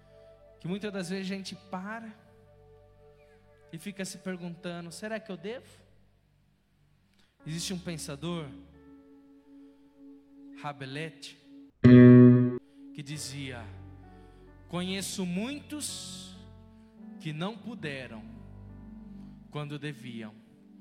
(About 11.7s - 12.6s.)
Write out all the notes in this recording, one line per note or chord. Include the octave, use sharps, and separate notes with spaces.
B2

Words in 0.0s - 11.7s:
Que muitas das vezes a gente para e fica se perguntando: será que eu devo? Existe um pensador, Rabelete,